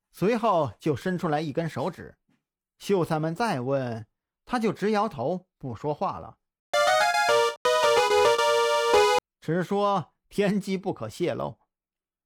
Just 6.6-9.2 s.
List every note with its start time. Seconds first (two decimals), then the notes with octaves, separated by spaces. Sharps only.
6.74 D5 F5
6.87 D#5 F#5
7.00 F5 G#5
7.14 F5 G#5
7.29 A#4 D5
7.65 B4 D#5
7.83 A#4 D5
7.97 G#4 B4
8.11 G#4 B4
8.25 A#4 D5
8.38 A#4 D5
8.94 G#4 B4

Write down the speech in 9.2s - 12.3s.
只说天机不可泄露。